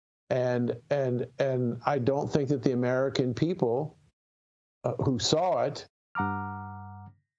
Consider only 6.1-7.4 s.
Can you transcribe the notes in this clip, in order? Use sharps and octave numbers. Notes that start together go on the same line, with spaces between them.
G2 F#5 A#5 D6 F6